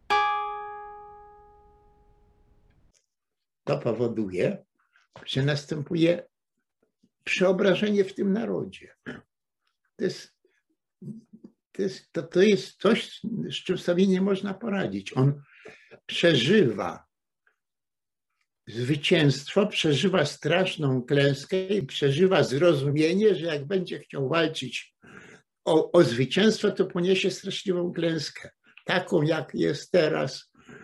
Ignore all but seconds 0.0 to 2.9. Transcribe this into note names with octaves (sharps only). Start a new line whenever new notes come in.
G#4 D6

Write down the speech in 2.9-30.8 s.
To powoduje, że następuje przeobrażenie w tym narodzie to jest, to jest, to, to jest coś, z czym sobie nie można poradzić. On przeżywa zwycięstwo, przeżywa straszną klęskę i przeżywa zrozumienie, że jak będzie chciał walczyć o, o zwycięstwo, to poniesie straszliwą klęskę. Taką, jak jest teraz.